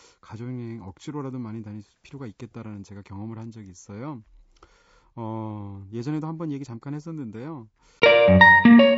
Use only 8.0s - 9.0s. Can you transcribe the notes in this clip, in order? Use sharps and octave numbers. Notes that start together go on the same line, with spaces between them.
A#4 D5
F#2
A#5
A#3
C#5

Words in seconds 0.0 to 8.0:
가족여행 억지로라도 많이 다닐 필요가 있겠다라는 제가 경험을 한 적이 있어요. 어, 예전에도 한번 얘기 잠깐 했었는데요.